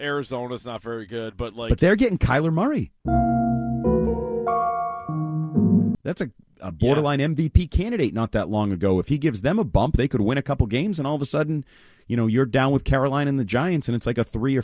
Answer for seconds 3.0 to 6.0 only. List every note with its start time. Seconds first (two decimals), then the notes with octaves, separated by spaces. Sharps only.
3.05 C2 C3 A#3 E4 F5
3.84 C#2 E3 A3 F#4 B4
4.07 A#4
4.47 F5 C#6 D6
5.09 D#3
5.54 G#2 F3 F#3 G#3 A#3 B3